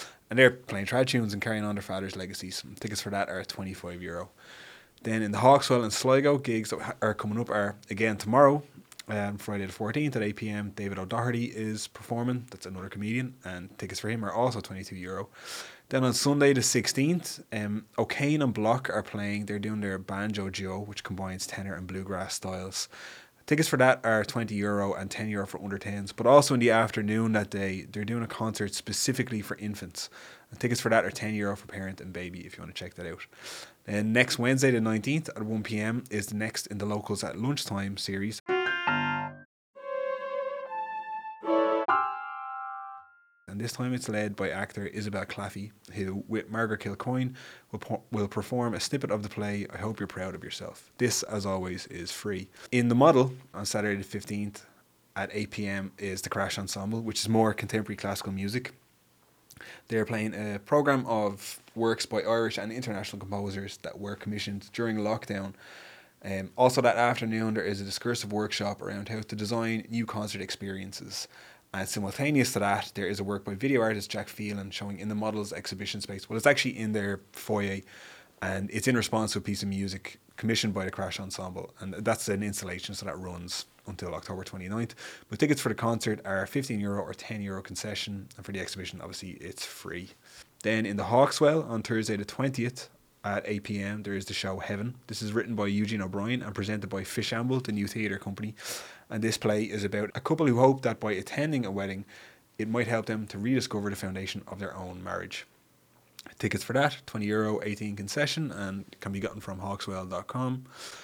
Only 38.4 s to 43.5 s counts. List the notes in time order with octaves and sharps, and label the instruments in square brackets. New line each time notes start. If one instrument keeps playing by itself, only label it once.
[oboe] F4 [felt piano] F#4
[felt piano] G6
[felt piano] G1 [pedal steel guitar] A5 A#5 F6
[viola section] C5 C#5
A5
E4 A4 B4 C#5 D5 E5
[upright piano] G5 G#5 C6 D6 E6 F6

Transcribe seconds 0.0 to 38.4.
and they're playing trad tunes and carrying on their father's legacies. Tickets for that are 25 euro. Then in the Hawkswell and Sligo gigs that are coming up are again tomorrow um, Friday the 14th at 8 pm. David O'Doherty is performing. That's another comedian, and tickets for him are also 22 euro. Then on Sunday the 16th, um, O'Kane and Block are playing. They're doing their Banjo Joe, which combines tenor and bluegrass styles. Tickets for that are 20 euro and 10 euro for under 10s. But also in the afternoon that day, they're doing a concert specifically for infants. And tickets for that are 10 euro for parent and baby if you want to check that out. Then next Wednesday, the 19th at 1 pm, is the next in the Locals at Lunchtime series.